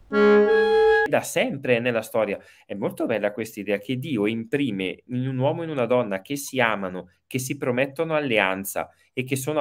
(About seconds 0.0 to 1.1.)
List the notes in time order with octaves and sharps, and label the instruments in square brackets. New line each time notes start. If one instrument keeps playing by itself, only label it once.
[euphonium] G#3 [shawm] C#4
[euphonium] A4 [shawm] G#5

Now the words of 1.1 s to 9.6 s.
da sempre è nella storia. È molto bella questa idea che Dio imprime in un uomo e in una donna che si amano, che si promettono alleanza e che sono